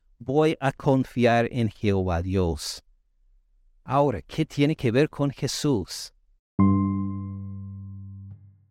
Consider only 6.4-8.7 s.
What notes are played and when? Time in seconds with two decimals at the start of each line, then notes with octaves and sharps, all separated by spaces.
6.59 G2 C6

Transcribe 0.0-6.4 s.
voy a confiar en Jehová Dios. Ahora, ¿qué tiene que ver con Jesús?